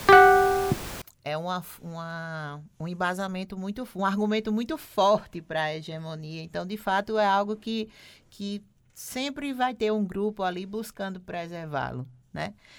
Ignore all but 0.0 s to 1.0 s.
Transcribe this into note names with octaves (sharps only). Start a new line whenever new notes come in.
G4 F#5